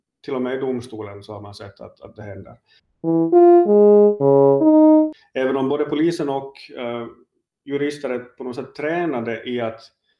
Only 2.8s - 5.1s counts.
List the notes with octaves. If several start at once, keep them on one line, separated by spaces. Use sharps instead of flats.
E3
F4
G#3
C#3
D#4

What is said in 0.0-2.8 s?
till och med i domstolen så har man sett att, att det händer.